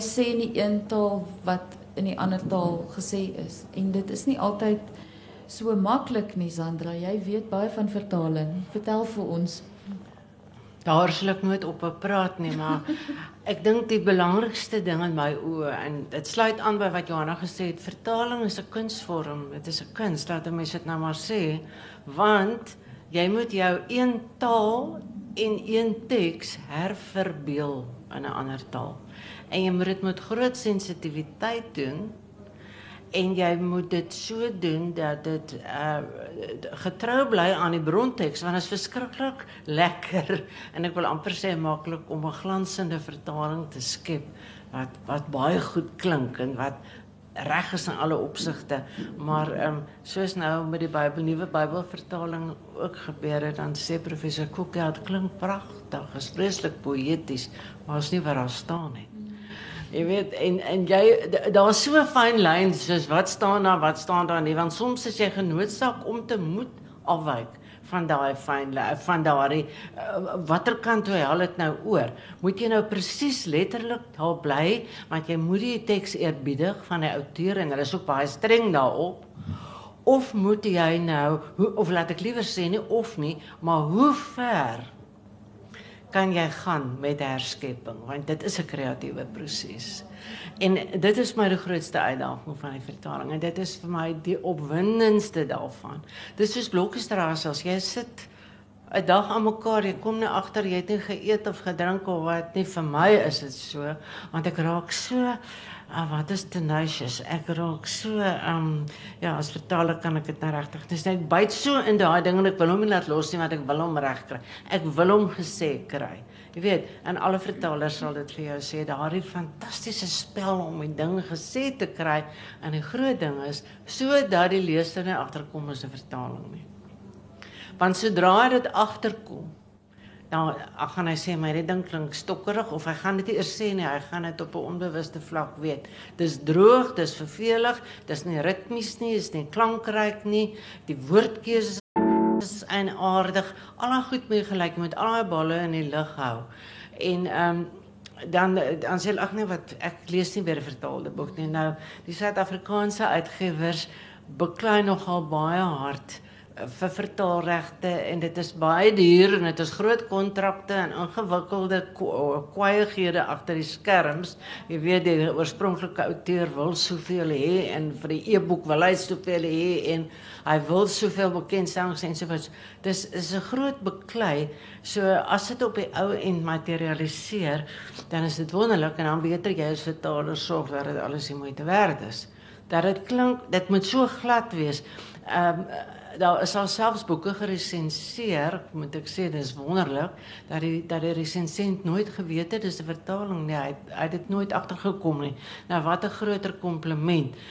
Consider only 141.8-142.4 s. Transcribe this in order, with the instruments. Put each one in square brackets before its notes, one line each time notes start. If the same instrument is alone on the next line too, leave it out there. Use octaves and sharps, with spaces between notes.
[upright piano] F#3 A3 C#4 E4 A5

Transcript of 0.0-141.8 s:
sê in die een taal wat in die ander taal gesê is. En dit is nie altyd so maklik nie Sandra. Jy weet baie van vertaling. Vertel vir ons. Daar sal ek nooit op praat nie maar ek dink die belangrikste ding in my oë en dit sluit aan by wat Johanna gesê het vertaling is 'n kunsvorm dit is 'n kuns laat mense dit nou maar sê. Want jy moet jou een taal en een teks herverbeel in 'n ander taal. En jy moet dit met groot sensitiwiteit doen. En jy moet dit so doen dat dit uh getrou bly aan die bronteks want dit is verskriklik lekker. En ek wil amper sê maklik om 'n glansende vertaling te skep wat wat baie goed klink en wat reg is in alle opsigte maar ehm um, soos nou met die Bybel nuwe Bybelvertaling ook gebeur het dan sê professor Kokke dit klink pragtig is vreeslik poëties maar is nie wat daar staan nie. Jy weet en en jy daar's so fyn lyn soos wat staan daar wat staan daar nie want soms is jy genoodsaak om te moet afwyk van daai fyn van daai uh, watter kant hoe hel dit nou oor? Moet jy nou presies letterlik daar bly want jy moet die teks eerbiedig van die outeur en hulle is ook baie streng daarop. Of moet jy nou of laat ek liewer sê nie of nie maar hoe ver kan jy gaan met herskepping want dit is 'n kreatiewe proses. En dit is my die grootste uitdaging van die vertaling en dit is vir my die opwindendste daarvan. Dis soos blokkestraat as jy sit 'n dag aan mekaar, jy kom net agter jy het nie geëet of gedrink of wat nie. Vir my is dit so want ek raak so Ah, wat is tenacious? Ek raak so um ja, as vertaler kan ek dit nou regtig. Dis net byt so in daai ding en ek wil hom nie laat los nie want ek wil hom reg kry. Ek wil hom gesê kry. Jy weet, en alle vertalers sal dit vir jou sê, daardie fantastiese spel om 'n ding gesê te kry en die groot ding is sodat die leser net agterkom as 'n vertaling nie. Want sodra dit agterkom, dan ag gaan hy sê my dit ding klink stokkerig of hy gaan dit eers sê nie, hy gaan dit op 'n onbewuste vlak weet. Dis droog, dis vervelig, dis nie ritmies nie, is nie klankryk nie. Die woordkeuses